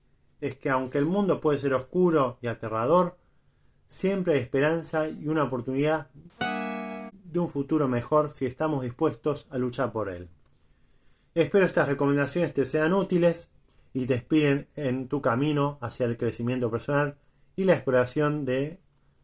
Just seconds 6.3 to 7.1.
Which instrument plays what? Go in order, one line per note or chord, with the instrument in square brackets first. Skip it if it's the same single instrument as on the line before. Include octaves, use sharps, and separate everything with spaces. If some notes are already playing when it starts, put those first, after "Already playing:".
[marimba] G3 D4 D#6 [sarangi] A#3 [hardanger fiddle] E5 G#5 [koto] F#5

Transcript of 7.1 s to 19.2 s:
de un futuro mejor si estamos dispuestos a luchar por él. Espero estas recomendaciones te sean útiles y te inspiren en tu camino hacia el crecimiento personal y la exploración de